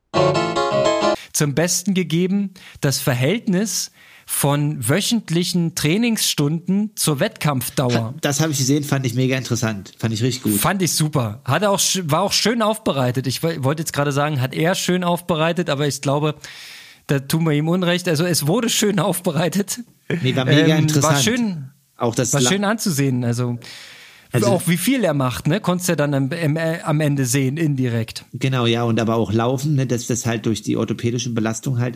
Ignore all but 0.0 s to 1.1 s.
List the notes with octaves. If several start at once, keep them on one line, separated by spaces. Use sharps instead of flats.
F#2 A2 D3 F3 F#3 A3
A1 E3 F4 A4 E5
C#4 F4 G#4
B1 C#3 G#3
E4 A4 D#5 G#5 C6
G#3 D4 E4 F4 D5